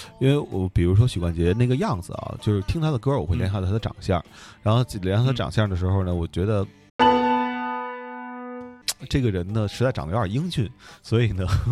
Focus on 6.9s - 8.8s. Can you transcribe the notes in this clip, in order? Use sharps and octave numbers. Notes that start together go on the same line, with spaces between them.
B3 A5 F#7